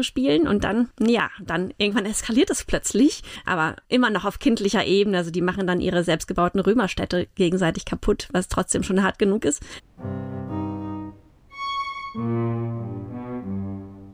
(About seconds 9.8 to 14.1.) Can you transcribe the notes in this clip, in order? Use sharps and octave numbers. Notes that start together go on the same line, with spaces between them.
G2 C3
G2 D#4
C#6
A#2
G2
B2
G2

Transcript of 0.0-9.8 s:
spielen und dann, ja, dann irgendwann eskaliert es plötzlich, aber immer noch auf kindlicher Ebene. Also die machen dann ihre selbstgebauten Römerstädte gegenseitig kaputt, was trotzdem schon hart genug ist.